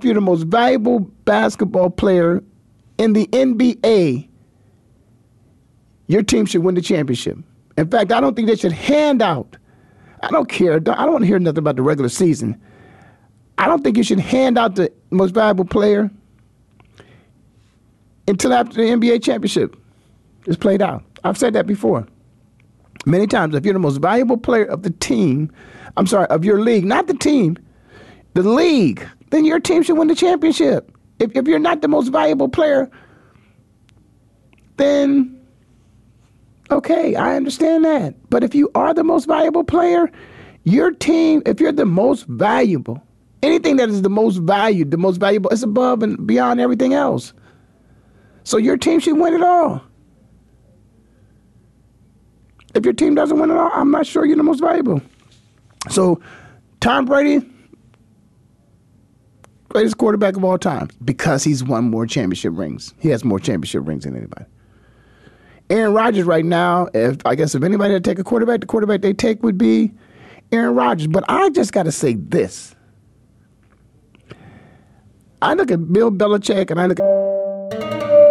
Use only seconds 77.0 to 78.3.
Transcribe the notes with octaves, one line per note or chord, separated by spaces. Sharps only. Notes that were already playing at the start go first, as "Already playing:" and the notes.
Already playing: G3
A3
D#4
D#4
D4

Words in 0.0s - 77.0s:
if you're the most valuable basketball player in the NBA, your team should win the championship. In fact, I don't think they should hand out. I don't care. I don't want to hear nothing about the regular season. I don't think you should hand out the most valuable player until after the NBA championship. is played out. I've said that before. Many times, if you're the most valuable player of the team, I'm sorry, of your league, not the team, the league, then your team should win the championship. If, if you're not the most valuable player, then okay, I understand that. But if you are the most valuable player, your team, if you're the most valuable, anything that is the most valued, the most valuable, is above and beyond everything else. So your team should win it all. If your team doesn't win it all, I'm not sure you're the most valuable. So Tom Brady, greatest quarterback of all time because he's won more championship rings. He has more championship rings than anybody. Aaron Rodgers right now, if I guess if anybody had to take a quarterback, the quarterback they take would be Aaron Rodgers. But I just got to say this. I look at Bill Belichick and I look